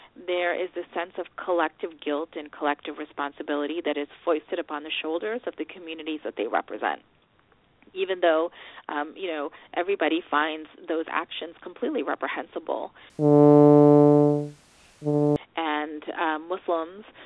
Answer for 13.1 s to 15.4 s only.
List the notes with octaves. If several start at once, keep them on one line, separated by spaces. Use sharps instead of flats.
D3
D3